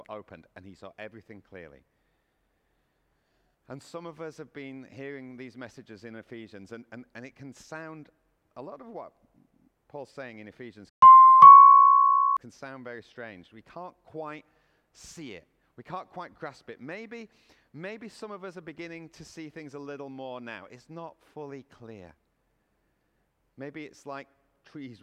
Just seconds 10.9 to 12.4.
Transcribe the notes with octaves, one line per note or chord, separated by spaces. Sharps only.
C6
C#6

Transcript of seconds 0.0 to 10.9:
were opened, and he saw everything clearly. And some of us have been hearing these messages in Ephesians, and, and, and it can sound, a lot of what Paul's saying in Ephesians